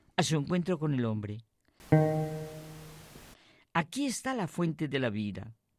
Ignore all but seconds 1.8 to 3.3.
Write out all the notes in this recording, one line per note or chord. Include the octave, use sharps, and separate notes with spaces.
D#3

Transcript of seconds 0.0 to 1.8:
a su encuentro con el hombre.